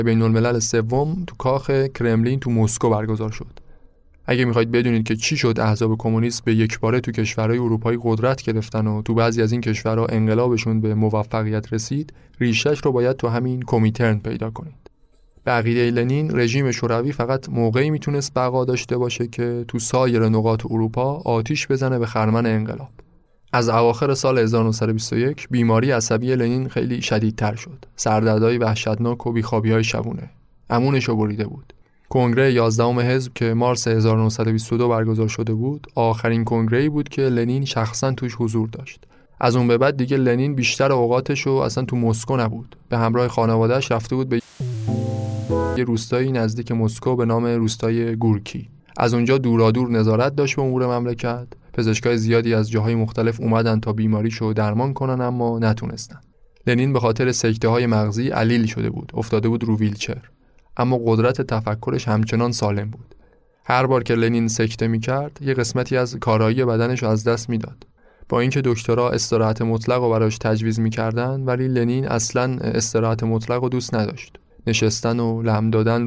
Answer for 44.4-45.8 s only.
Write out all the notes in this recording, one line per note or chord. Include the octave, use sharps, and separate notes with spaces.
B2
A2
G#2 B2 A3 C4
F2 A3 E4 G#4 B4